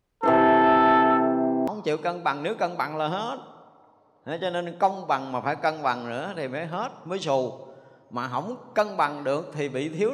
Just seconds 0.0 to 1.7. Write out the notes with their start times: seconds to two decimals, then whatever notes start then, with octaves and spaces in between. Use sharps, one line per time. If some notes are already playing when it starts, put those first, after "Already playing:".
0.23 C3 E3 A4 C5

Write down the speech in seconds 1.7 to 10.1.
không chịu cân bằng. Nếu cân bằng là hết. Thế cho nên công bằng mà phải cân bằng nữa thì mới hết, mới xù. Mà không cân bằng được thì bị thiếu